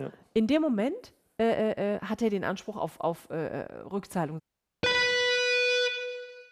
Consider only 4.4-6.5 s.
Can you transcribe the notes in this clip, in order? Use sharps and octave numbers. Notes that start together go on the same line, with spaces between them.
B4 B5